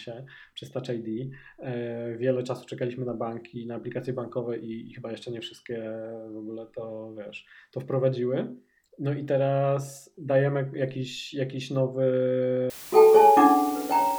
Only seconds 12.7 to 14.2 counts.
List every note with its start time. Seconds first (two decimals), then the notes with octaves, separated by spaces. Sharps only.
12.92 F#4 A4 G5 A5
13.13 G#4 C#5 G#5 A5
13.37 C#4 D4 E4 F#5 D6
13.76 B4
13.89 C#5 G5 A#5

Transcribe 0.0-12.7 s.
się przez Touch ID. E, wiele czasu czekaliśmy na banki, na aplikacje bankowe i, i chyba jeszcze nie wszystkie w ogóle to, wiesz, to wprowadziły. No i teraz dajemy jakiś, jakiś nowy,